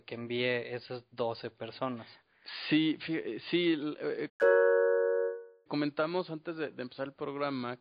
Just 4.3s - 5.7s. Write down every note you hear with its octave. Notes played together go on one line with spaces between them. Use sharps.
F#4 A#4 C#5 F#6 G#6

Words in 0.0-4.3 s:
que envíe esas doce personas. Sí, sí, eh,